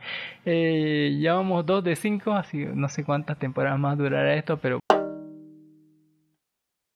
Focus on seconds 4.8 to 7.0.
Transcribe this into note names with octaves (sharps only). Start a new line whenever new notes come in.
D#3 G3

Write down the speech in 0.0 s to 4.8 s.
eh, ya vamos dos de cinco, así no sé cuántas temporadas más durará esto, pero